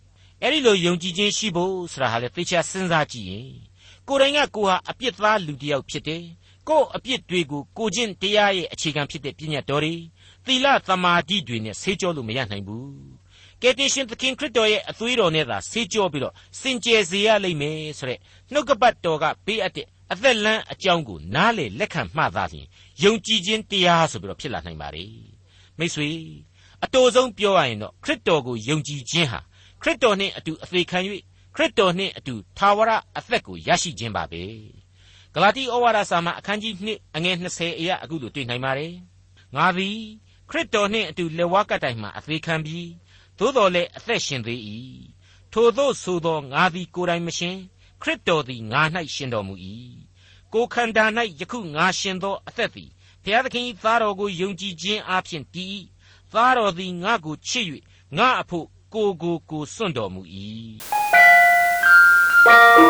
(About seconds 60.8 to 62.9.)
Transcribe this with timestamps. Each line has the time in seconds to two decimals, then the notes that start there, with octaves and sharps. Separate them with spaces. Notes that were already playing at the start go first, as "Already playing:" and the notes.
60.92 G#5
61.13 F5 F#6 B6 D7
61.83 F6 G6
62.30 F6
62.46 A#4 F5 D6 A#6 D7
62.75 E4 A#4 D6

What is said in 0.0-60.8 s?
အဲ့ဒီလိုယုံကြည်ခြင်းရှိဖို့ဆိုတာဟာလေသေချာစဉ်းစားကြည့်ရင်ကိုယ်တိုင်ကကိုဟာအပြစ်သားလူတစ်ယောက်ဖြစ်တယ်ကို့အပြစ်တွေကိုကိုချင်းတရားရဲ့အခြေခံဖြစ်တဲ့ပြည့်ညတ်တော်တွေသီလသမာဓိတွေနဲ့ဆေးကြောလို့မရနိုင်ဘူးကယ်တင်ရှင်သခင်ခရစ်တော်ရဲ့အသွေးတော်နဲ့သာဆေးကြောပြီးတော့စင်ကြယ်စေရလိမ့်မယ်ဆိုတဲ့နှုတ်ကပတ်တော်ကပေးအပ်တဲ့အသက်လန်းအကြောင်းကိုနားလေလက်ခံမှသာလျှင် ယုံကြည်ခြင်းတရားဆိုပြီးတော့ဖြစ်လာနိုင်ပါ रे မိတ်ဆွေအတူဆုံးပြောရရင်တော့ခရစ်တော်ကိုယုံကြည်ခြင်းဟာခရစ်တော်နှင့်အတူအသေးခံ၍ခရစ်တော်နှင့်အတူသာဝရအသက်ကိုရရှိခြင်းပါပဲ ဂလာတိဩဝါဒစာမှာအခန်းကြီး2အငယ်20အရာအခုလိုတွေ့နိုင်ပါတယ် ငါသည်ခရစ်တော်နှင့်အတူလက်ဝါးကတိုင်မှအသေးခံပြီးသို့တော်လည်းအသက်ရှင်သေး၏ထို့သောဆိုသောငါသည်ကိုယ်တိုင်မရှင်ခရစ်တော်သည်ငါ၌ရှင်တော်မူ၏ကိုခန္ဓာ၌ယခုငါရှင်သောအသက်သည်ဘုရားသခင်၏သားတော်ကိုယုံကြည်ခြင်းအပြင်တည်သားတော်သည်ငါကိုချစ်၍ငါအဖို့ကိုကိုကိုစွန့်တော်မူ၏